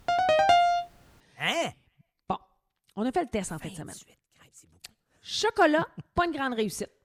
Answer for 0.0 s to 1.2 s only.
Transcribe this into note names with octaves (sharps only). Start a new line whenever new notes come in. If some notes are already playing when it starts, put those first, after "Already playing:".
F5
F#5
D#5
G5
F5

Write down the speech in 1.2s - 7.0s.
Hein? Bon, on a fait le test en fin de semaine. 28 crêpes, c'est beaucoup. Chocolat, pas une grande réussite.